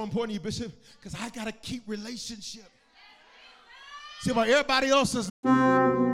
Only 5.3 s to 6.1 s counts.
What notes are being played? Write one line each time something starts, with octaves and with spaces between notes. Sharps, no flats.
C3 C4
F#3
B3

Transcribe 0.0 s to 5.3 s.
important to you, Bishop? Because I got to keep relationship. See, while everybody else is